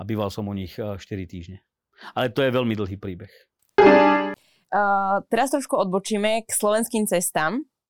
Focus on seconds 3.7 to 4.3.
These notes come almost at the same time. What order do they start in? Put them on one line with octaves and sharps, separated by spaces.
G#4 G3 D4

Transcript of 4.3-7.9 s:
Uh, teraz trošku odbočíme k slovenským cestám.